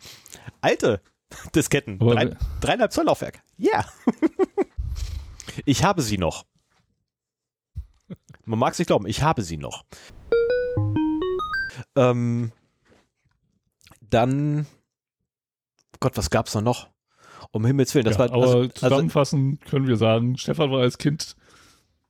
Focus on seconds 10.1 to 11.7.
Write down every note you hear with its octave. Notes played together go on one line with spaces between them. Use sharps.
A#4
B4
G#2
D#4
F#4
D#6
G6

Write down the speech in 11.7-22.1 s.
Ähm, dann, Gott, was gab's da noch? Um Himmels Willen, das ja, war. Aber also, zusammenfassend also, können wir sagen, Stefan war als Kind